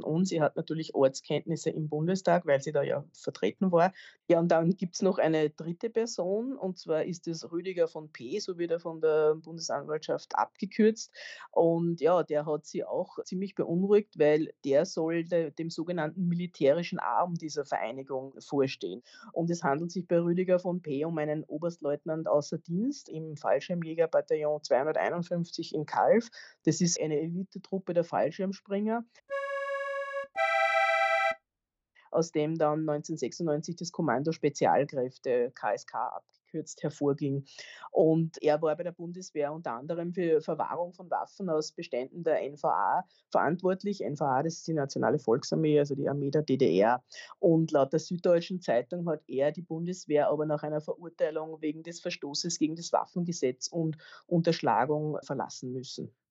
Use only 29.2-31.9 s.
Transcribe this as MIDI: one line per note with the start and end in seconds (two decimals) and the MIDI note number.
29.30 30.23 73
30.37 31.31 76
30.37 31.31 79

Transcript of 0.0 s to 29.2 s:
Und sie hat natürlich Ortskenntnisse im Bundestag, weil sie da ja vertreten war. Ja, und dann gibt es noch eine dritte Person, und zwar ist es Rüdiger von P., so wird er von der Bundesanwaltschaft abgekürzt. Und ja, der hat sie auch ziemlich beunruhigt, weil der soll de, dem sogenannten militärischen Arm dieser Vereinigung vorstehen. Und es handelt sich bei Rüdiger von P. um einen Oberstleutnant außer Dienst im Fallschirmjägerbataillon 251 in Kalf. Das ist eine Elitetruppe der Fallschirmspringer.